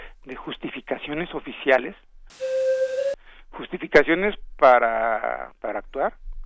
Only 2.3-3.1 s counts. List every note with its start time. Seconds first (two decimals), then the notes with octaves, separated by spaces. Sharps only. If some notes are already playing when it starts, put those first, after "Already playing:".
2.40 C5
2.85 C5
2.97 C#5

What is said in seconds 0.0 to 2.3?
de justificaciones oficiales,